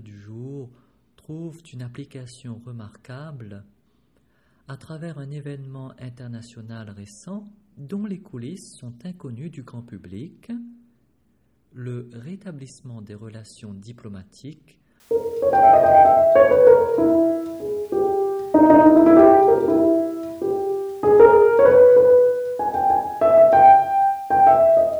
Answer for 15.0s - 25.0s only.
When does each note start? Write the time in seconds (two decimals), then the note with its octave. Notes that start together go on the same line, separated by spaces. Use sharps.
15.11 A#4
15.42 C#5
15.53 G5
15.63 E5
15.73 D#5
15.83 G5
15.94 G5
16.05 E5
16.35 C#5
16.51 B4
16.67 A#4
16.98 E4
17.60 G#4
17.92 G4
18.54 D#4
18.70 D#4
18.86 E4
18.96 E4
19.06 E4
19.16 G4
19.48 A#4
19.58 G4
19.68 E4
20.41 G4
21.03 G#4
21.20 A#4
21.59 C#5
21.65 B4
21.96 B4
22.59 G#5
22.74 G5
22.90 G#5
23.21 E5
23.37 E5
23.53 G5
24.30 G5
24.47 E5
24.77 D#5